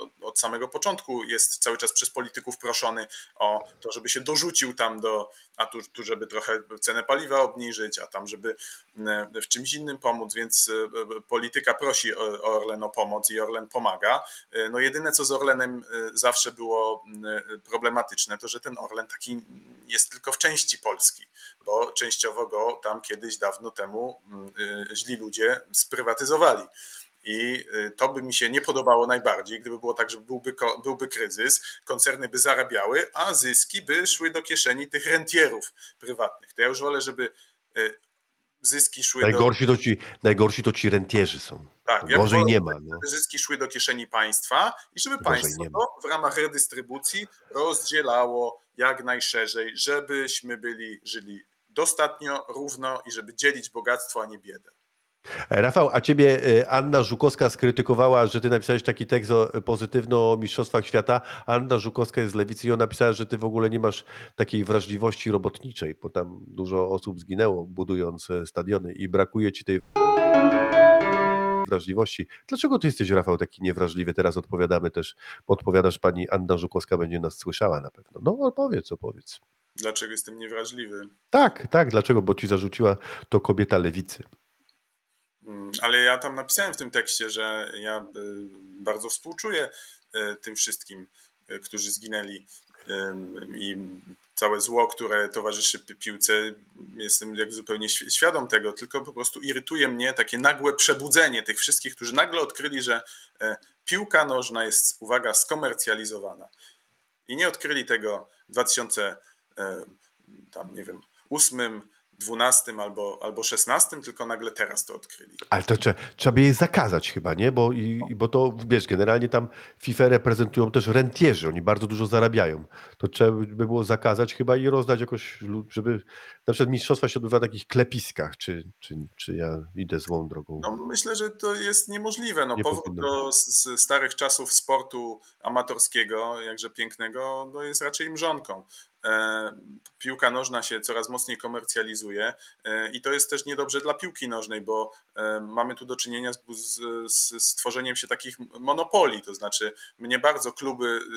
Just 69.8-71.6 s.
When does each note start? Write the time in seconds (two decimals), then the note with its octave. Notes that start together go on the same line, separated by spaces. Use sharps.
69.96 G#4
70.17 E4
70.34 C#4
70.51 A2
70.72 E4
71.01 G3
71.12 G3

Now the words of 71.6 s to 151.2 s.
wrażliwości. Dlaczego ty jesteś, Rafał, taki niewrażliwy? Teraz odpowiadamy też, odpowiadasz pani Anna Żukowska będzie nas słyszała na pewno. No opowiedz, opowiedz. Dlaczego jestem niewrażliwy? Tak, tak, dlaczego? Bo ci zarzuciła to kobieta lewicy. Mm, ale ja tam napisałem w tym tekście, że ja y, bardzo współczuję y, tym wszystkim, y, którzy zginęli i całe zło, które towarzyszy piłce, jestem jak zupełnie świadom tego, tylko po prostu irytuje mnie takie nagłe przebudzenie tych wszystkich, którzy nagle odkryli, że e, piłka nożna jest, uwaga, skomercjalizowana. I nie odkryli tego w 2000, e, tam nie wiem, 12 albo, albo 16, tylko nagle teraz to odkryli. Ale to trzeba, trzeba by je zakazać chyba, nie? Bo, i, bo to, wiesz, generalnie tam FIFA reprezentują też rentierzy, oni bardzo dużo zarabiają. To trzeba by było zakazać chyba i rozdać jakoś, żeby na przykład mistrzostwa się odbywa w takich klepiskach, czy, czy, czy ja idę złą drogą? No myślę, że to jest niemożliwe. No, nie powrót do z starych czasów sportu amatorskiego, jakże pięknego, no jest raczej mrzonką. E, piłka nożna się coraz mocniej komercjalizuje e, i to jest też niedobrze dla piłki nożnej, bo e, mamy tu do czynienia z, z, z tworzeniem się takich monopolii, to znaczy mnie bardzo kluby,